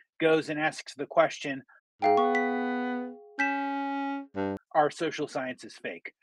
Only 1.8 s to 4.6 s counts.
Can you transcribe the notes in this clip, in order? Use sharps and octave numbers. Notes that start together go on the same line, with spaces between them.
G#2 G#4 F5 G5
B3 C#6
B6
C#4 G6 B6 E7
G2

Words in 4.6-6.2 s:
are social sciences fake?